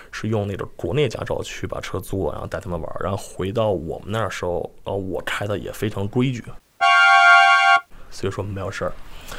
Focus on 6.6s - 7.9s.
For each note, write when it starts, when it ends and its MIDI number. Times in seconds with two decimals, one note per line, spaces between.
6.82 7.76 77
6.82 7.76 79
6.82 7.76 85
6.82 7.76 89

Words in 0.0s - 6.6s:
是用那个国内驾照去把车租了，然后带他们玩，然后回到我们那儿时候，呃，我开的也非常规矩，